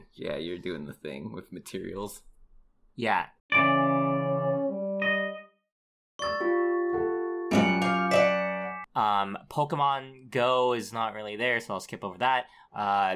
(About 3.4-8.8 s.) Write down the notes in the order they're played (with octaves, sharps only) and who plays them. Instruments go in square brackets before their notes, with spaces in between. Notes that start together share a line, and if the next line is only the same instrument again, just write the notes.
[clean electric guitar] C#3 E3 D5 [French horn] C#4
[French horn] G3
[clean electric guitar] D#5
[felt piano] D5 E6 [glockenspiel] C#6 A6
[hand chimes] F4 G4
[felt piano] A4 F#5
[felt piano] F#2 [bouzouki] G3 E5 F#5 [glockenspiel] G#5 C#7
[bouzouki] F5 [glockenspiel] D6 G6
[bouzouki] D5 E5 F#5 [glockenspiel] B6 E7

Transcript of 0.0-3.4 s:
yeah, you're doing the thing with materials. Yeah.